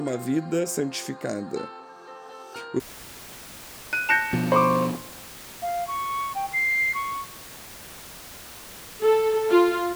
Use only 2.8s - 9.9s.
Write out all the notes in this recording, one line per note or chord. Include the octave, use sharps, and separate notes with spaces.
F#6 D#7
A5 F#6 G6 A#6 C#7 E7
B2 F3
C5 B5 C#6 D6
F5
C#6
G5
C7
C#6
A4
F4